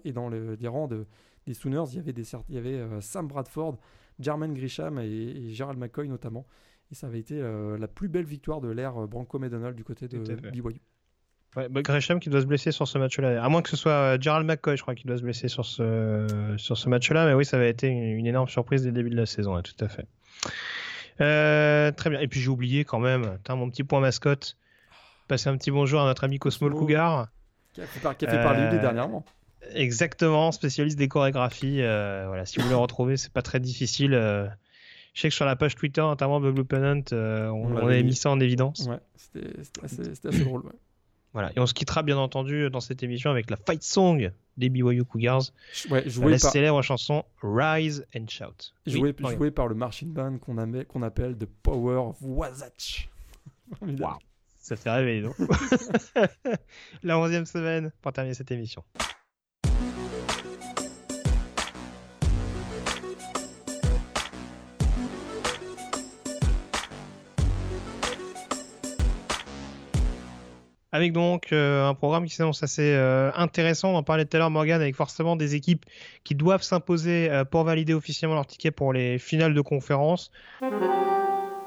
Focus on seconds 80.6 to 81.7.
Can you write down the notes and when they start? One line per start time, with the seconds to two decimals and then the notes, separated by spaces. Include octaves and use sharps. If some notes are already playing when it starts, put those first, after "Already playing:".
80.62 C4
80.71 G#3
80.80 F#3
80.89 G4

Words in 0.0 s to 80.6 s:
Et dans le, les rangs des Sooners, il y avait, des, il y avait euh, Sam Bradford, Jermaine Grisham et, Gerald McCoy notamment. Et ça avait été la plus belle victoire de l'ère Branco McDonald du côté de BYU. Ouais, bah, Gresham qui doit se blesser sur ce match-là. À moins que ce soit euh, Gerald McCoy, je crois, qui doit se blesser sur ce, sur ce match-là. Mais oui, ça va être une, énorme surprise dès le début de la saison, tout à fait. Euh, très bien. Et puis j'ai oublié quand même, mon petit point mascotte. Passer un petit bonjour à notre ami Cosmo, le Cougar. Qui a fait, par, qui euh, dernièrement. Exactement, spécialiste des chorégraphies. Euh, voilà, si vous voulez le retrouver, c'est pas très difficile. Je sais que sur la page Twitter, notamment Blue Pennant, on, on, avait mis ça en évidence. Ouais, c'était assez, assez, drôle. Ouais. Voilà. Et on se quittera bien entendu dans cette émission avec la fight song des BYU Cougars. Ouais, la célèbre chanson Rise and Shout. Joué, par le marching band qu'on appelle The Power Wasatch. wow. Ça fait rêver, non La onzième semaine pour terminer cette émission. Avec donc euh, un programme qui s'annonce assez euh, intéressant. On en parlait tout à l'heure, Morgan, avec forcément des équipes qui doivent s'imposer euh, pour valider officiellement leur ticket pour les finales de conférence.